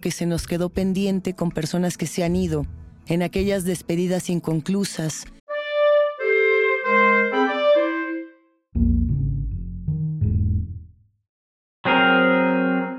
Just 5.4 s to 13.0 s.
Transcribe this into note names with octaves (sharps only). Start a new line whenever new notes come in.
D5
G4 A4 C5
G#3 A#4 C5
C4 G#4 A4 G5 B5
D5
E4 C5
A#1 E2 A#3
G#1 C#3
F1
D#3
E1 G#2
F#3 C4 G#4 A#4